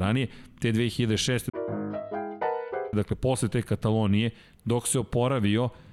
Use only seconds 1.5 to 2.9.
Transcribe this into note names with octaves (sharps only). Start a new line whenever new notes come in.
E4 F#4 A#4 D5
G#1 G#2
D#5 E5
G#3 E4 G#4 F5 G5
A#4 B4 D#5 F#5 A5 A#5
G4 G#4 B4 C5 E5 F#5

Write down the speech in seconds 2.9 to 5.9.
dakle posle te Katalonije, dok se oporavio,